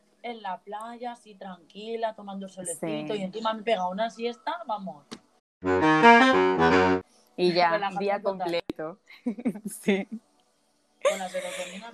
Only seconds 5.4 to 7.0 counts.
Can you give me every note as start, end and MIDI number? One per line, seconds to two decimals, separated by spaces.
5.65 5.76 42
5.81 6.02 51
6.02 6.20 58
6.20 6.31 60
6.32 6.51 42
6.58 6.68 40
6.71 6.93 42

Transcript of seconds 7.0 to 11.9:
Y ya, día total. completo. sí, con la serotonina.